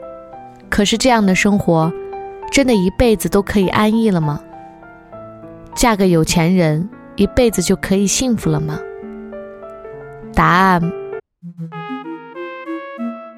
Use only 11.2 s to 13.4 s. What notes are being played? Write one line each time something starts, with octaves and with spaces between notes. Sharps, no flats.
F3
E3
E3 G#4
C4
E4 A#4
F4 C5
E4 C#5
A#3 E5